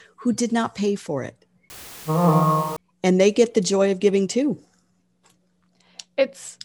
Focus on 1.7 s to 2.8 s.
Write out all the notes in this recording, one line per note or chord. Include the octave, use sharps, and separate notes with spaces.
D#3
F3
D#3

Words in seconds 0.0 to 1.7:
who did not pay for it